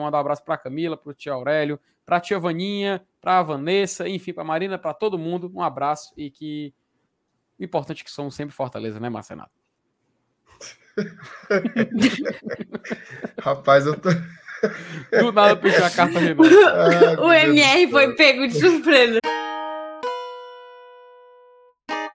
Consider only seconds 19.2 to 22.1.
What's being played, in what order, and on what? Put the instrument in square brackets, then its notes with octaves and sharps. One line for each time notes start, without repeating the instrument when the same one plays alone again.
[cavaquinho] D#4 A#4 D#5 G#5
B4 F5
D#4 G#4 D5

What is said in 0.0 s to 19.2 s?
mandar um abraço pra Camila, pro tio Aurélio, pra tia Vaninha, pra Vanessa, enfim, pra Marina, pra todo mundo. Um abraço e que o importante é que somos sempre Fortaleza, né, Marcenato? Rapaz, eu tô. Do nada puxar a carta. Ai, meu O MR foi pego de surpresa,